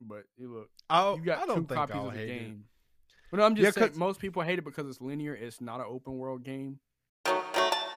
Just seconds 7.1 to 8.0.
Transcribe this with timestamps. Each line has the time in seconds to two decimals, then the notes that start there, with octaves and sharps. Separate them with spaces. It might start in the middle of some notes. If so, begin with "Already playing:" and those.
7.25 D#3 F#3 A3
7.54 D#3 F#3 A3
7.72 A5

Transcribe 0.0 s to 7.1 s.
But you look, I'll, you got I don't two copies I'll of the it. game. But no, I'm just Yeah, saying most people hate it because it's linear. It's not an open world game.